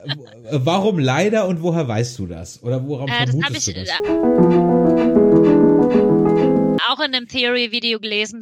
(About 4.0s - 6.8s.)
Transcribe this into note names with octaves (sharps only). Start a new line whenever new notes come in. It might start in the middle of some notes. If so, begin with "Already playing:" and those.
Already playing: G#4
E4
B3
F3
F4
B3
E4
B3
G#3
E3
D4
G#3
B3
G#3
E3
G#4
C4
G#3